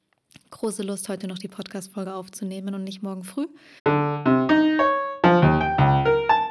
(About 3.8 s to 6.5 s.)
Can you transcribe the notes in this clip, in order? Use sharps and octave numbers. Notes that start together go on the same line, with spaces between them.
D3
C3
D#4
C#5
F3
D#2
G5
C#2
A#4
A5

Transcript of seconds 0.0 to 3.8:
große Lust, heute noch die Podcast-Folge aufzunehmen und nicht morgen früh